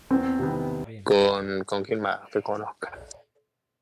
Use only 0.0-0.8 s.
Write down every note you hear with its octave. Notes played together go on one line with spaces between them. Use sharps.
E2 C4
C3 D#3 G3 B3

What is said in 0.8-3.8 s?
bien. con, con quién más que conozca.